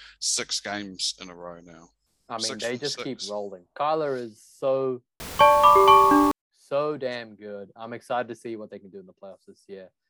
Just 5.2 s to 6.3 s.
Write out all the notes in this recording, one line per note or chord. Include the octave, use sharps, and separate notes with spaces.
D5 A5 C#6
B5 D6
G4
A5 C#6
D4